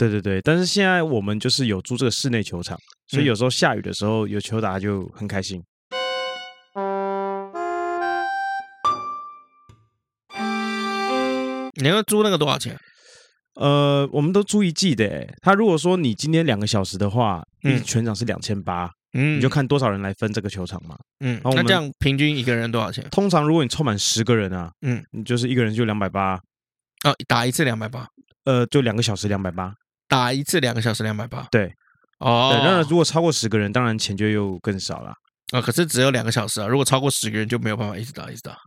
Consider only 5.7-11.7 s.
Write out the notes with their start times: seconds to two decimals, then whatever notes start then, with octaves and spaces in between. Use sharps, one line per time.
5.92 C5 F#5
6.77 G3
7.54 F4 G#4
8.01 G5
8.85 D6
10.33 A3 G4 D6
11.07 C4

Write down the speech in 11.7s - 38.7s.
你要租那个多少钱？呃，我们都租一季的。他如果说你今天两个小时的话，嗯，全场是两千八。嗯，你就看多少人来分这个球场嘛。嗯，那这样平均一个人多少钱？通常如果你凑满十个人啊，嗯，你就是一个人就两百八。啊，打一次两百八，呃，就两个小时两百八，打一次两个小时两百八。对，哦，对，那如果超过十个人，当然钱就又更少了。啊，可是只有两个小时啊，如果超过十个人就没有办法一直打一直打。